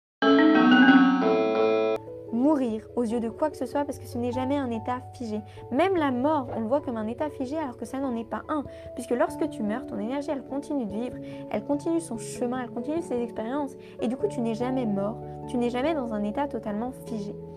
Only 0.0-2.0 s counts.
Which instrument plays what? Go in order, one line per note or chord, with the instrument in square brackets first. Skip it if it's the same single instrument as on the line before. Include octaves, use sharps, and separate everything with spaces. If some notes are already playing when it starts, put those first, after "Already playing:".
[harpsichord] A3 [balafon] C#4
[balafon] D#4
[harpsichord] F#3 [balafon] B3
[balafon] C4
C#4
[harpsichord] F#3 [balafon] C4
[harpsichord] A2
A2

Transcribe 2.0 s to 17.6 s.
mourir aux yeux de quoi que ce soit parce que ce n'est jamais un état figé. Même la mort, on le voit comme un état figé alors que ça n'en est pas un. Puisque lorsque tu meurs, ton énergie, elle continue de vivre, elle continue son chemin, elle continue ses expériences. Et du coup, tu n'es jamais mort, tu n'es jamais dans un état totalement figé.